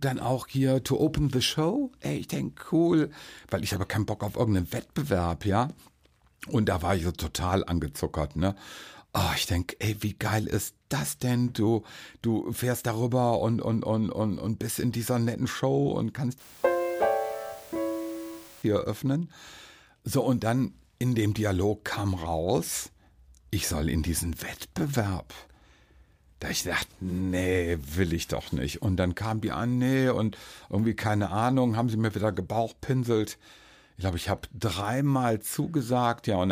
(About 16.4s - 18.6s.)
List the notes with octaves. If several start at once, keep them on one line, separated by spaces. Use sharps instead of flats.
F4 C5
A4 C#5 D5 E5 G5
E4 C#5